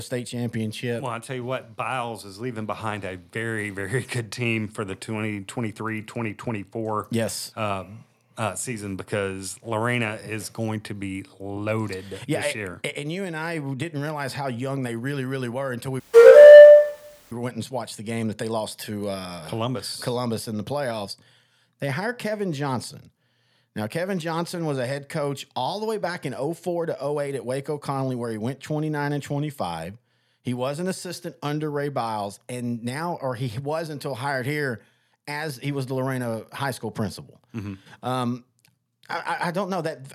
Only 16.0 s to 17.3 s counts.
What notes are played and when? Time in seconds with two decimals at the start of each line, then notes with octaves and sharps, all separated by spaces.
16.14 A#4
16.24 C5
16.33 D5